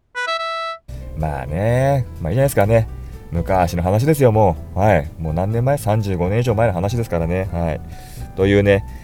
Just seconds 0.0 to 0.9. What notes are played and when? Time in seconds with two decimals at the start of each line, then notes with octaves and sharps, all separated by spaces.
0.15 B4
0.27 E5
0.39 E5